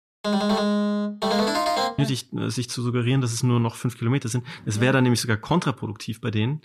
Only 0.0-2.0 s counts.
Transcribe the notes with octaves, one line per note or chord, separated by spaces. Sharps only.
G#3
G3
G#3
G3 A3
G#3
G3 A3
G#3 A#3
A3 B3
D4 E4
D#4 F4
D#4 F4
A#3 C4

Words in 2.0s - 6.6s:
nötig, äh, sich zu suggerieren, dass es nur noch fünf Kilometer sind. Es wäre dann nämlich sogar kontraproduktiv bei denen,